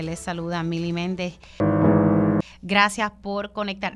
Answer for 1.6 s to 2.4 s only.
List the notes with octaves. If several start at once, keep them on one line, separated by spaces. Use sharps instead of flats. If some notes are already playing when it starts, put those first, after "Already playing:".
Already playing: G#1 G#2 E3
G#1 G#2 E3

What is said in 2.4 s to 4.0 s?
Gracias por conectar.